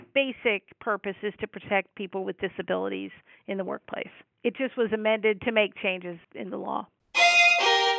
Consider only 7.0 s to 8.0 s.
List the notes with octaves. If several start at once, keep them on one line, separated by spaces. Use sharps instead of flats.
F5 D#6
G4 A#4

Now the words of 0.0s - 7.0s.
basic purpose is to protect people with disabilities in the workplace. It just was amended to make changes in the law.